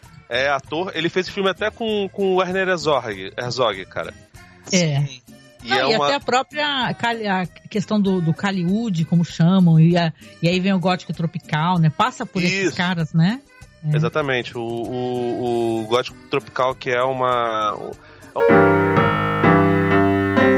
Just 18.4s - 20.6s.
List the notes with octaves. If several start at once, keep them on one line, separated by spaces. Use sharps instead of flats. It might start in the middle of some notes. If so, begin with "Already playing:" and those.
Already playing: A#4 C#5
G2 E3 G3
G#1
G2 E3 G3
G2
G3 C4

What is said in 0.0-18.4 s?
é ator. Ele fez filme até com, com o Werner Herzog, Herzog cara. É. Sim. E Não, é e uma... até a própria Cali- a questão do, do Hollywood, como chamam, e, a- e aí vem o gótico tropical, né? Passa por esses Isso. caras, né? É. Exatamente. O, o, o gótico tropical, que é uma. o-